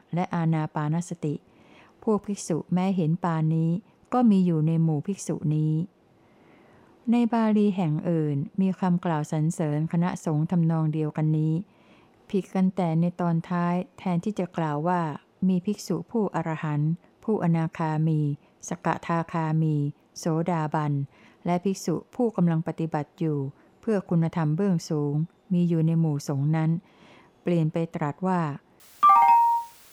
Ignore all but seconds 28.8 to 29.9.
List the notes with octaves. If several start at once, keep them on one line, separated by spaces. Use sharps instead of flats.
D6
G5
A#5
G5
A#5